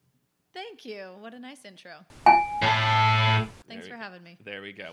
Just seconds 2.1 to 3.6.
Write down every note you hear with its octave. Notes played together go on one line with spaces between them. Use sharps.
G#5
A2 A4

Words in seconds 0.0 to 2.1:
Thank you. What a nice intro.